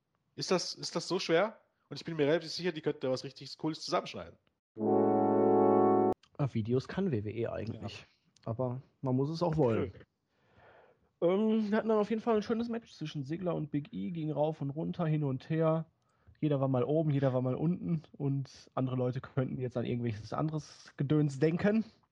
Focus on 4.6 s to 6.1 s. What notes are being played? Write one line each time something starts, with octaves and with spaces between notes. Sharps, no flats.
A2 G#3 C#4 F#4 A4